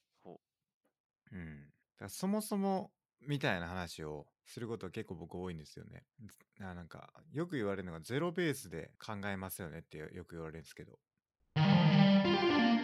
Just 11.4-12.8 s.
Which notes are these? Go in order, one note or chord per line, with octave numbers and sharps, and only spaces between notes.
D#3
G3
F3
D#3
G3
F4
G4
F4
D4
A#3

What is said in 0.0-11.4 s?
ほうん。だそもそも、みたいな話をすることは結構僕多いんですよね。あなんか、よく言われるのがゼロベースで考えますよねってよく言われるんですけど。